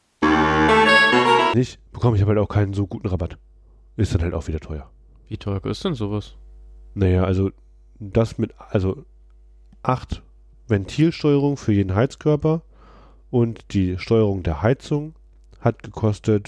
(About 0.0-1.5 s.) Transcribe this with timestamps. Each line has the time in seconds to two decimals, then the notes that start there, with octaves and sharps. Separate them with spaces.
0.21 D#2
0.67 A3
0.86 C#5
1.11 B2
1.25 A#4
1.39 E4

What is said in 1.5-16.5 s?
nicht. Bekomme ich aber halt auch keinen so guten Rabatt. Ist dann halt auch wieder teuer. Wie teuer ist denn sowas? Naja, also das mit, also acht Ventilsteuerung für jeden Heizkörper und die Steuerung der Heizung hat gekostet